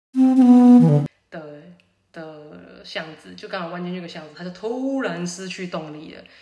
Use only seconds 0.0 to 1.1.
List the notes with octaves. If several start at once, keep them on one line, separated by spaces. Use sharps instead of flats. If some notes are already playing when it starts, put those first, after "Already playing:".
C4
C4
B3
E3
D3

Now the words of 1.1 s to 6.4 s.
的。的巷子就刚好弯进去个巷子，它就突然失去动力了。